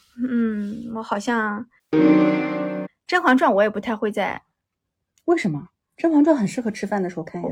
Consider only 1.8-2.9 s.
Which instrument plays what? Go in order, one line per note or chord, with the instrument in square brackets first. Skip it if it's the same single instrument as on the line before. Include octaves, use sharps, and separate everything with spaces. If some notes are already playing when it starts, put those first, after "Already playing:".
[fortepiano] D#3 [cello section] F#3 C4 D4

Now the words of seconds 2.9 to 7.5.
《甄嬛传》我也不太会在，为什么《甄嬛传》很适合吃饭的时候看呀？